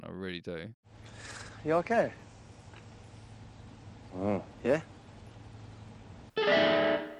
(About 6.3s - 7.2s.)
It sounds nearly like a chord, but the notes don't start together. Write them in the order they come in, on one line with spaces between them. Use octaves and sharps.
A4 G#4 D5 E5 D#4